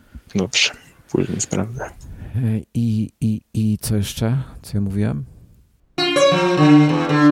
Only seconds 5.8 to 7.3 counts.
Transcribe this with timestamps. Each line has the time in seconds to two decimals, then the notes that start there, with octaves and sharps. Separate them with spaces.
5.98 F4
6.16 C#5
6.31 F3
6.57 D3
6.89 E2
7.09 D3